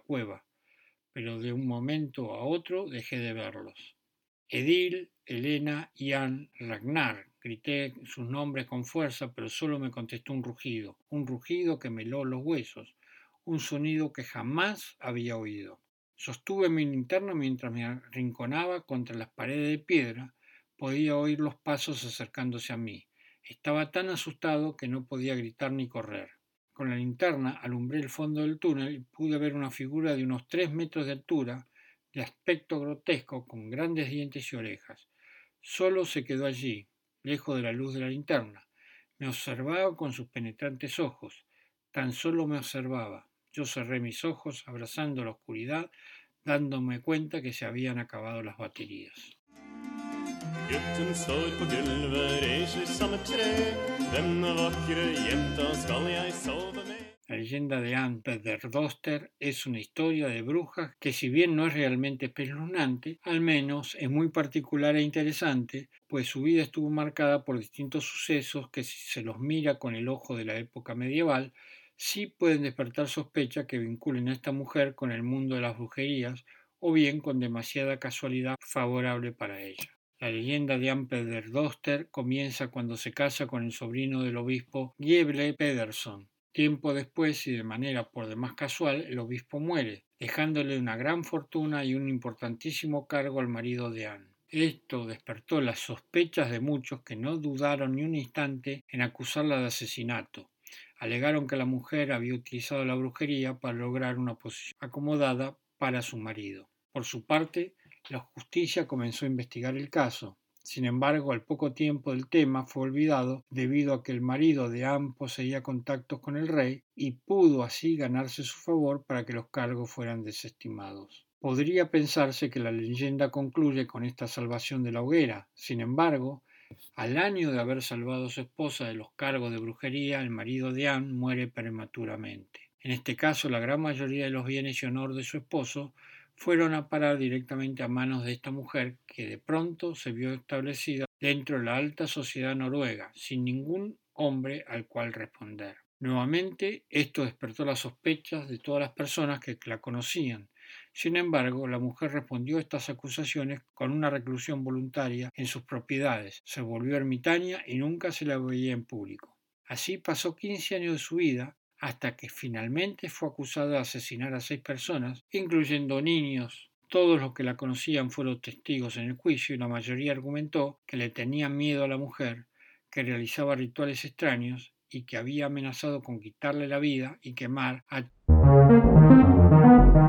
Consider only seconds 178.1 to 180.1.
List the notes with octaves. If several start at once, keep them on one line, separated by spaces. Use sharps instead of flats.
D#2
C#3
A#3
A1
D#3
C4
F#2
F2
D#3
B3
F#1
D#3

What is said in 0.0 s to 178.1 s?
cueva, pero de un momento a otro dejé de verlos. Edil, Elena, Ian, Ragnar. Grité sus nombres con fuerza, pero solo me contestó un rugido, un rugido que me heló los huesos un sonido que jamás había oído. Sostuve mi linterna mientras me arrinconaba contra las paredes de piedra. Podía oír los pasos acercándose a mí. Estaba tan asustado que no podía gritar ni correr. Con la linterna alumbré el fondo del túnel y pude ver una figura de unos tres metros de altura, de aspecto grotesco, con grandes dientes y orejas. Solo se quedó allí, lejos de la luz de la linterna. Me observaba con sus penetrantes ojos. Tan solo me observaba. Yo cerré mis ojos, abrazando la oscuridad, dándome cuenta que se habían acabado las baterías. La leyenda de Anne Pederdoster es una historia de brujas que si bien no es realmente espeluznante, al menos es muy particular e interesante, pues su vida estuvo marcada por distintos sucesos que si se los mira con el ojo de la época medieval, sí pueden despertar sospecha que vinculen a esta mujer con el mundo de las brujerías o bien con demasiada casualidad favorable para ella. La leyenda de Anne Pederdoster comienza cuando se casa con el sobrino del obispo Gieble Pederson. Tiempo después y de manera por demás casual, el obispo muere, dejándole una gran fortuna y un importantísimo cargo al marido de Anne. Esto despertó las sospechas de muchos que no dudaron ni un instante en acusarla de asesinato, alegaron que la mujer había utilizado la brujería para lograr una posición acomodada para su marido. Por su parte, la justicia comenzó a investigar el caso. Sin embargo, al poco tiempo el tema fue olvidado debido a que el marido de Anne poseía contactos con el rey y pudo así ganarse su favor para que los cargos fueran desestimados. Podría pensarse que la leyenda concluye con esta salvación de la hoguera. Sin embargo, al año de haber salvado a su esposa de los cargos de brujería, el marido de Anne muere prematuramente. En este caso, la gran mayoría de los bienes y honor de su esposo fueron a parar directamente a manos de esta mujer que de pronto se vio establecida dentro de la alta sociedad noruega, sin ningún hombre al cual responder. Nuevamente, esto despertó las sospechas de todas las personas que la conocían, sin embargo, la mujer respondió a estas acusaciones con una reclusión voluntaria en sus propiedades, se volvió ermitaña y nunca se la veía en público. Así pasó quince años de su vida hasta que finalmente fue acusada de asesinar a seis personas, incluyendo niños. Todos los que la conocían fueron testigos en el juicio y la mayoría argumentó que le tenían miedo a la mujer, que realizaba rituales extraños y que había amenazado con quitarle la vida y quemar a